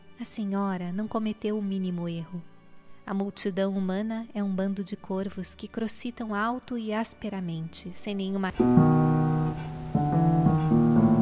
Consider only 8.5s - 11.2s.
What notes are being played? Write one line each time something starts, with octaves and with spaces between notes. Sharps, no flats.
B2
D#3
D3
E3
D#3
A#2
A2